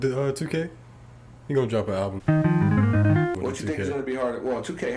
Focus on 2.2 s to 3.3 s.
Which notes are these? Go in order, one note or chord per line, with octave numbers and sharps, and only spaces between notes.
D#3 D#4
D#3 F3
G#2 G3
G#3
G#2 C4
A#3
G#2 D#4
D#3 D#4
F4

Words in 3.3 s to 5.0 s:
with What the you think is going to be harder? Well, 2K